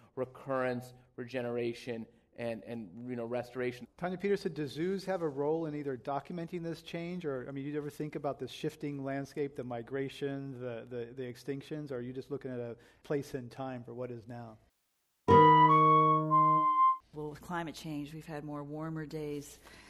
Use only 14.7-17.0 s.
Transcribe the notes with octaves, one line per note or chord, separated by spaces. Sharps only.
D#3 A#4 B5
C#6
C6